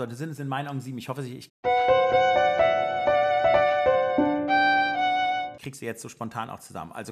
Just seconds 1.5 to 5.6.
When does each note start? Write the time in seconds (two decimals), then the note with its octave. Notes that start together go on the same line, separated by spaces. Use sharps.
1.65 B4 F#5
1.88 C5
2.12 C5 F#5
2.36 D5
2.59 E5 F#5
3.07 D5
3.44 E5
3.54 D5
3.86 C5
4.18 D4
4.49 G5
4.96 F#5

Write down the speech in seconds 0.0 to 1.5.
sollten, sind es in meinen Augen sieben. Ich hoffe, ich